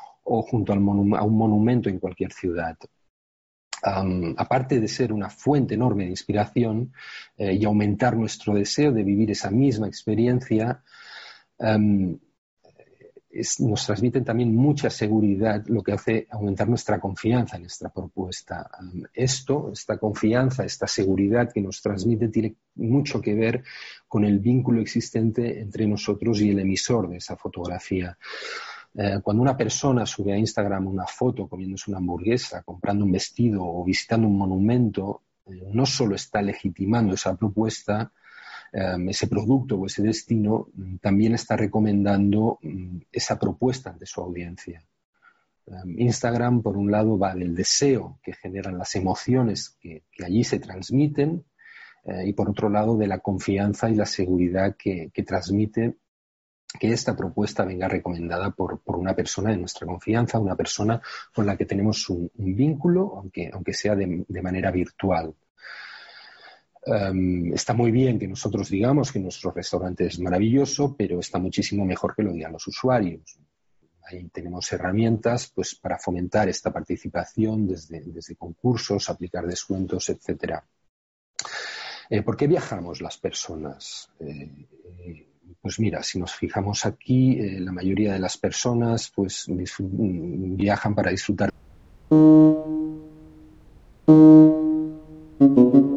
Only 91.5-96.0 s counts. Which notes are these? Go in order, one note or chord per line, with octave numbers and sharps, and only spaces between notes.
D#3
D#3
C#3
B2
C#3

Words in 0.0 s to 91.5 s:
o junto a un monumento en cualquier ciudad. aparte de ser una fuente enorme de inspiración y aumentar nuestro deseo de vivir esa misma experiencia, nos transmiten también mucha seguridad, lo que hace aumentar nuestra confianza en nuestra propuesta. esto, esta confianza, esta seguridad que nos transmite, tiene mucho que ver con el vínculo existente entre nosotros y el emisor de esa fotografía. Eh, cuando una persona sube a Instagram una foto comiéndose una hamburguesa, comprando un vestido o visitando un monumento, eh, no solo está legitimando esa propuesta, ese producto o ese destino, mm, también está recomendando mm, esa propuesta ante su audiencia. Em, Instagram, por un lado, va del deseo que generan las emociones que, allí se transmiten eh, y, por otro lado, de la confianza y la seguridad que, transmite que esta propuesta venga recomendada por, una persona de nuestra confianza, una persona con la que tenemos un, vínculo, aunque, aunque sea de manera virtual. Em, está muy bien que nosotros digamos que nuestro restaurante es maravilloso, pero está muchísimo mejor que lo digan los usuarios. Ahí tenemos herramientas pues, para fomentar esta participación desde, desde concursos, aplicar descuentos, etcétera. Eh, ¿Por qué viajamos las personas? Eh, eh, pues mira, si nos fijamos aquí, la mayoría de las personas pues, viajan para disfrutar